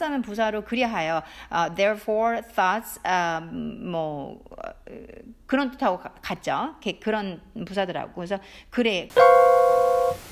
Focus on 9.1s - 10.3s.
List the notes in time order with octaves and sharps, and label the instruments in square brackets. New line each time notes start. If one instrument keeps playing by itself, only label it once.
[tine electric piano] B4 C5 F5 C#6